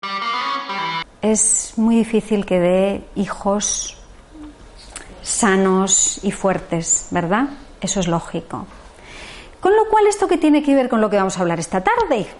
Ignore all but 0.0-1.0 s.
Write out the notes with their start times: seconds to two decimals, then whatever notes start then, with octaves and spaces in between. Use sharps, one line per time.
0.03 G3
0.22 A#3
0.33 B3
0.41 C#4
0.69 G3
0.78 E3